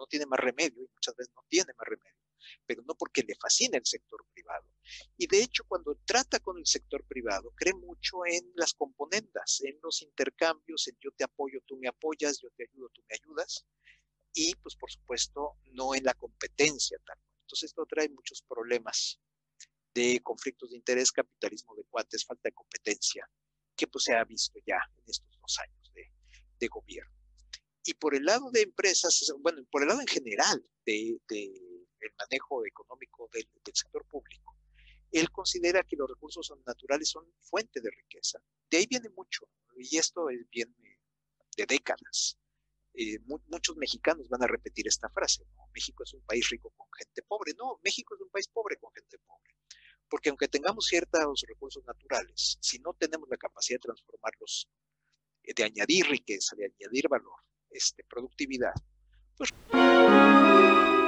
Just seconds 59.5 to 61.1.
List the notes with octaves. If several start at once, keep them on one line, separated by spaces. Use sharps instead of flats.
C4 F4 A#4 C#5 F#5
G#3 C#4 D#4 G#4 D#6
E4 F#4 G4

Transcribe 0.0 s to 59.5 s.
no tiene más remedio, y muchas veces no tiene más remedio, pero no porque le fascina el sector privado. Y de hecho, cuando trata con el sector privado, cree mucho en las componendas, en los intercambios, en yo te apoyo, tú me apoyas, yo te ayudo, tú me ayudas, y pues por supuesto no en la competencia tal. Entonces esto trae muchos problemas de conflictos de interés, capitalismo de cuates, falta de competencia, que pues se ha visto ya en estos dos años de, gobierno. Y por el lado de empresas, bueno, por el lado en general de, de el manejo económico del, del, sector público, él considera que los recursos naturales son fuente de riqueza. De ahí viene mucho, y esto es bien de décadas. Eh, muchos mexicanos van a repetir esta frase, ¿no? México es un país rico con gente pobre. No, México es un país pobre con gente pobre. Porque aunque tengamos ciertos recursos naturales, si no tenemos la capacidad de transformarlos, eh, de añadir riqueza, de añadir valor, este, productividad, pues